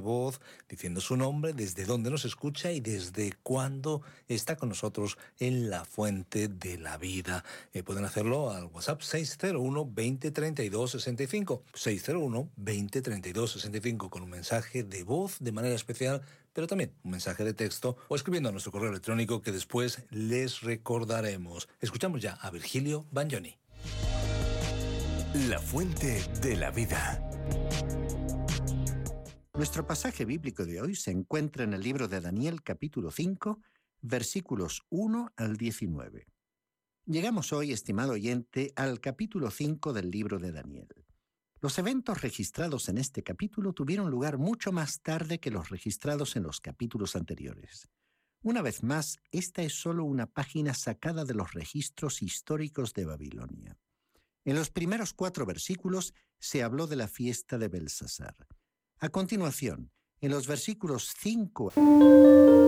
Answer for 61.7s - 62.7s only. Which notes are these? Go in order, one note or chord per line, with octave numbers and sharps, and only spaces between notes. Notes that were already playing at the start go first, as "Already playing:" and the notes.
D4
C5
D5
A#4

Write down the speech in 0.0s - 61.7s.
voz diciendo su nombre, desde dónde nos escucha y desde cuándo está con nosotros en la fuente de la vida. Eh, pueden hacerlo al WhatsApp 601 2032 65. 601 2032 65 con un mensaje de voz de manera especial pero también un mensaje de texto o escribiendo a nuestro correo electrónico que después les recordaremos. Escuchamos ya a Virgilio Bagnoni. La fuente de la vida. Nuestro pasaje bíblico de hoy se encuentra en el libro de Daniel capítulo 5, versículos 1 al 19. Llegamos hoy, estimado oyente, al capítulo 5 del libro de Daniel. Los eventos registrados en este capítulo tuvieron lugar mucho más tarde que los registrados en los capítulos anteriores. Una vez más, esta es solo una página sacada de los registros históricos de Babilonia. En los primeros cuatro versículos se habló de la fiesta de Belsasar. A continuación, en los versículos 5